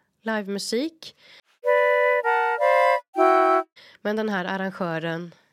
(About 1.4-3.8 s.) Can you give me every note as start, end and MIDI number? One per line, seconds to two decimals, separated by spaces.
1.64 2.20 71
1.64 2.20 74
2.23 2.57 70
2.23 2.57 78
2.23 2.57 81
2.59 2.95 72
2.59 2.95 74
2.59 2.95 77
2.59 2.95 83
3.17 3.58 64
3.17 3.58 66
3.17 3.58 79